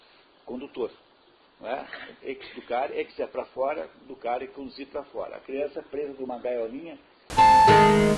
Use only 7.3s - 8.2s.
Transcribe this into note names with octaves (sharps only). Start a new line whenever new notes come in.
C4 A5
D#3 G#3 A3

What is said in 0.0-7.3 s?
condutor. É? Ex-ducare, ex é para fora, ducare é conduzir para fora. A criança presa de uma gaiolinha,